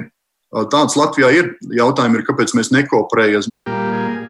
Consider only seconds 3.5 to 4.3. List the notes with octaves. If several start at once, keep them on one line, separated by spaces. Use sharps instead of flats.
A#2 G3 A#3 G4
G#4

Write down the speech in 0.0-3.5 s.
Eh, tādas Latvijā ir. Jautājumi ir, kāpēc mēs ne,